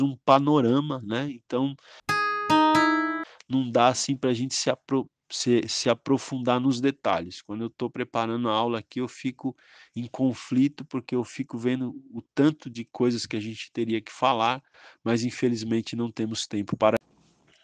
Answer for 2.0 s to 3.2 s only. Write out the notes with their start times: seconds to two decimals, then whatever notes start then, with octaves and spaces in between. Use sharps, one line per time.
2.09 G#4
2.50 D#4
2.75 E4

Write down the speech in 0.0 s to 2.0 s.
um panorama, né? Então